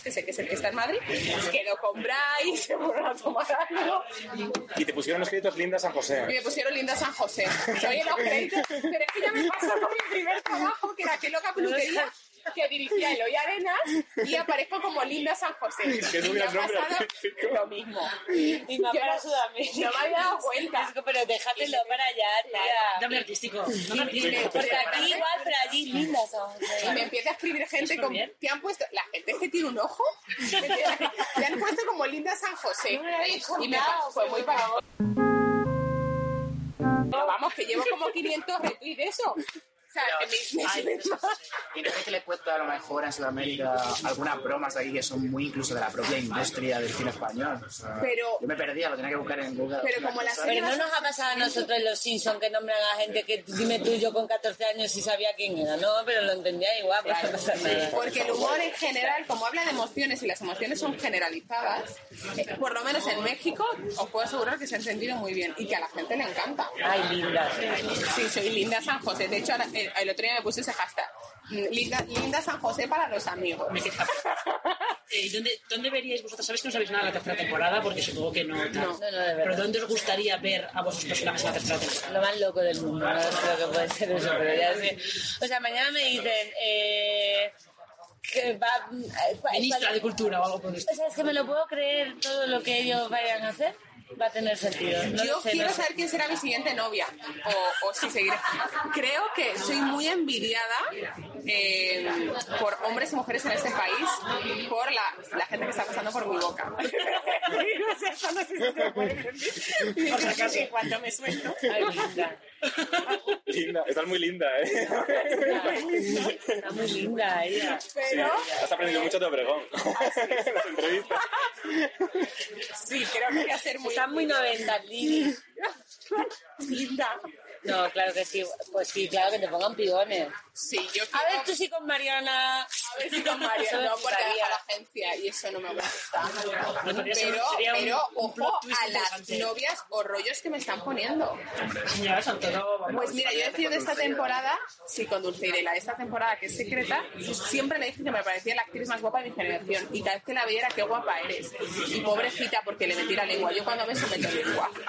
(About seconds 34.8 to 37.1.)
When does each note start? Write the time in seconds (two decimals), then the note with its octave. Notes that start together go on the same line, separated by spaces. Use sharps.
35.00 A#2 G#3
35.17 A1 A#3 C4 G#4
35.65 D#2 C3 C5
36.80 C2 B2 D3 C4